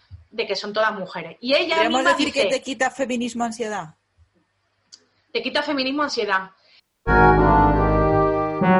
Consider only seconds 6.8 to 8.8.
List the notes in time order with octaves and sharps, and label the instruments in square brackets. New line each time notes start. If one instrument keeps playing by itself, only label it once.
[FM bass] G#1 [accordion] F#4 A#4 G#5
[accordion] G2 D3 D4
D#3 G4
[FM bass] F#3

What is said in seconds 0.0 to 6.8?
de que son todas mujeres. Y ella ¿Podríamos misma decir dice, que te quita feminismo ansiedad? te quita feminismo, ansiedad.